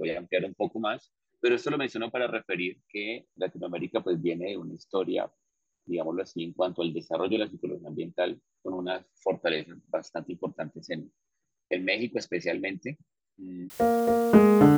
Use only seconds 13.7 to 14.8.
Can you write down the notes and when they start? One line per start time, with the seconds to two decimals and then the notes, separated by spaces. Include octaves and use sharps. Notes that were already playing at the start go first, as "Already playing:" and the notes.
13.80 A#3
14.07 A#3
14.33 G#3
14.61 D3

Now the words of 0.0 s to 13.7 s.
voy a ampliar un poco más, pero esto lo menciono para referir que Latinoamérica pues viene de una historia, digámoslo así, en cuanto al desarrollo de la psicología ambiental, con unas fortalezas bastante importantes en, en México especialmente, mm,